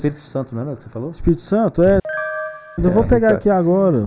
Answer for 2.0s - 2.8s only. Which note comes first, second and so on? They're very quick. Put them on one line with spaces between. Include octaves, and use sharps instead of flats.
D#5 G6 G#6 D6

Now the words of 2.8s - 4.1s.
Não vou pegar aqui agora.